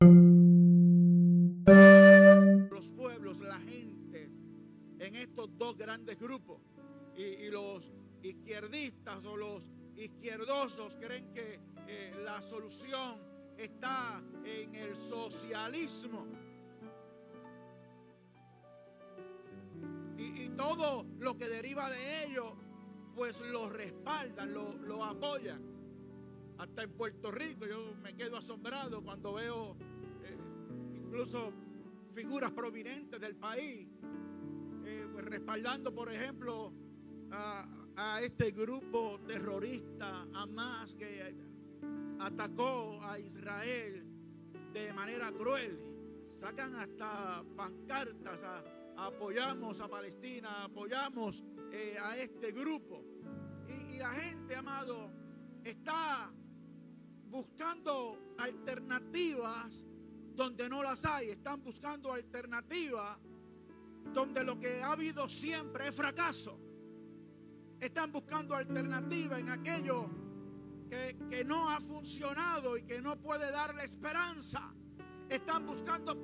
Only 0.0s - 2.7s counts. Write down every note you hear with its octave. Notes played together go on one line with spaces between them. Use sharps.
F3
G3 D5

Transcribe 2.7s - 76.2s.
los pueblos, la gente, en estos dos grandes grupos. Y, los izquierdistas o los izquierdosos creen que eh, la solución está en el socialismo. Y, y, todo lo que deriva de ello pues lo respaldan, lo, apoyan. Hasta en Puerto Rico yo me quedo asombrado cuando veo eh, incluso figuras prominentes del país respaldando, por ejemplo, a, a, este grupo terrorista, Hamas, que atacó a Israel de manera cruel. Sacan hasta pancartas, apoyamos a Palestina, apoyamos eh, a este grupo. Y, la gente, amado, está buscando alternativas donde no las hay. Están buscando alternativas donde lo que ha habido siempre es fracaso. Están buscando alternativas en aquello que, que, no ha funcionado y que no puede darle esperanza. Están buscando